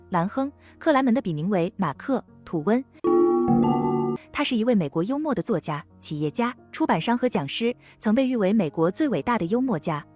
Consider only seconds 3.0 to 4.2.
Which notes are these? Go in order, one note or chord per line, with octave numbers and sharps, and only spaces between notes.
B3 F4
D3 A#3
F#4 A5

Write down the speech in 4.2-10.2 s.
他是一位美国幽默的作家、企业家、出版商和讲师，曾被誉为美国最伟大的幽默家。